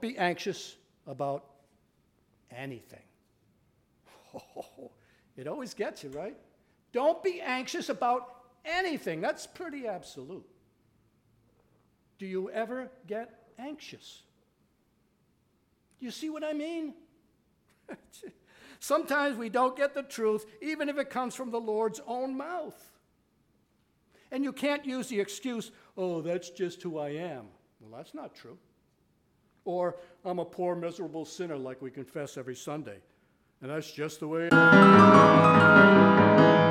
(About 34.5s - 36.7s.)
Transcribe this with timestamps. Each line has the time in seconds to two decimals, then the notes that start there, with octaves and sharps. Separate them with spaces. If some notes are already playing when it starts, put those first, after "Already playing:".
34.51 E3 F6
34.72 G3
34.82 E6
34.93 G#2
34.99 D6
35.14 E3 C#6
35.34 E3
35.44 D#6
35.54 G#2
35.60 F6
35.76 G3
35.96 E3
36.17 G#2
36.38 E3